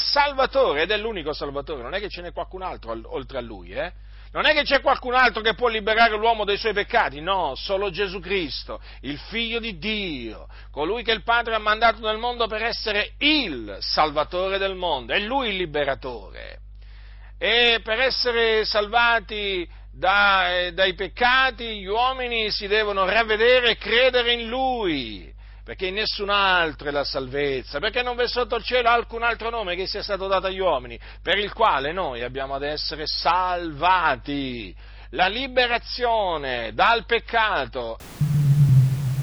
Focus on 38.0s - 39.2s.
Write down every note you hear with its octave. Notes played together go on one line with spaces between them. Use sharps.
D3
D3
C#3
C#3
C3